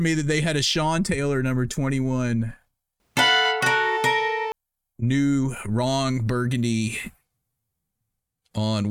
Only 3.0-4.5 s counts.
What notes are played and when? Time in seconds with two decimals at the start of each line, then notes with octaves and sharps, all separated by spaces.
3.17 A4 F5 F#5 B5
3.62 F#4 A4 A#4
4.04 A#4